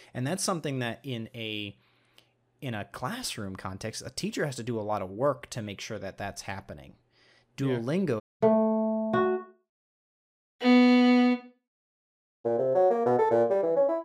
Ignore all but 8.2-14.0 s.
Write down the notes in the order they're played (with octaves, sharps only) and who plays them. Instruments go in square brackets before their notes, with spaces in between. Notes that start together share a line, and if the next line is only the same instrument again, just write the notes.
[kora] A3
F#4
[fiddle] B3
[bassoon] A#2
C3
F#3
A#3
B2
A4
A#2
G3
E3
C#4
E4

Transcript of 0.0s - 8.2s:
and that's something that in a in a classroom context a teacher has to do a lot of work to make sure that that's happening duolingo yeah.